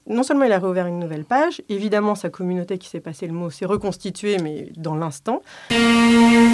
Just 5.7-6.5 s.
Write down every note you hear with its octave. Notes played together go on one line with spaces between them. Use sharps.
A#3